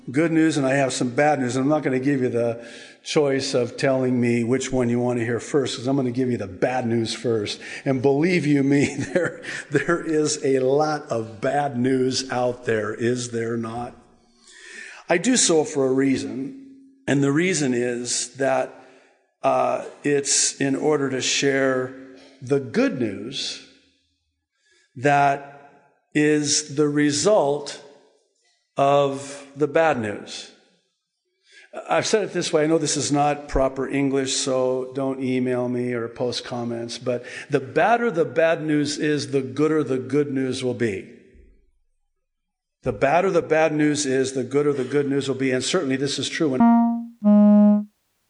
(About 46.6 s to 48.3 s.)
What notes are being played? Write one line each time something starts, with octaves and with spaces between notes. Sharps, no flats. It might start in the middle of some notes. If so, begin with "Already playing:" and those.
Already playing: A#3
G#3